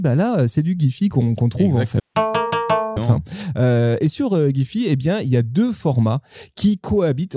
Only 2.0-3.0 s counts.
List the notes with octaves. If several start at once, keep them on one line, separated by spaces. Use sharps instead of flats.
A3
A#3
A#3
A3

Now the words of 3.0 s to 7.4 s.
Hein. Euh, et sur euh, Giphy, eh bien, il y a deux formats qui cohabitent.